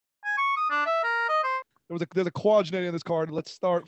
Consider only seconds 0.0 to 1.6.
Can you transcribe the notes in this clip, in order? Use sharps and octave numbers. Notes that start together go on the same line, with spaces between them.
G#5
C#6
D#6
D4
E5
A#4
D#5
C5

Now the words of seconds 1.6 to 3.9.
There was a there's a quadrant in this card. Let's start.